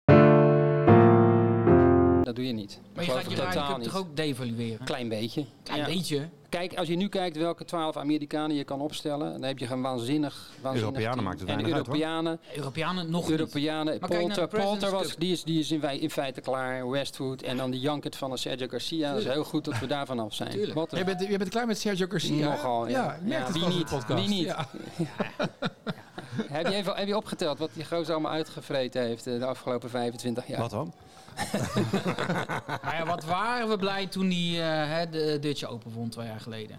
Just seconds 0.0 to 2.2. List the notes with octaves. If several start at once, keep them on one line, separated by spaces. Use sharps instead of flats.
D3 A3 D4 F4
A2 F3 A#3 F4
F2 C3 F3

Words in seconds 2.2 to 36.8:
Dat doe je niet. Maar je gaat je totaal toch ook devalueren? Klein beetje. Klein Ja. beetje. Kijk, als je nu kijkt welke 12 Amerikanen je kan opstellen, dan heb je een waanzinnig, waanzinnig Europeanen team. maakt het En weinig uit, hoor. Europeanen, Europeanen nog niet. Europeanen. Naar Polter, Polter was, die is, die is in, wij- in feite klaar. Westwood en dan die Janket van de Sergio Garcia. Dat is heel goed dat we daarvan af zijn. Tuurlijk. Wat Jij bent, jij bent klaar met Sergio Garcia. Nogal, ja. ja. Ja, het wie niet? de podcast. Wie niet? Heb, je even, heb je opgeteld wat die gozer allemaal uitgevreten heeft eh, de afgelopen 25 jaar? Wat dan? Maar ja, wat waren we blij toen hij eh, hè, de Dutch Open won twee jaar geleden?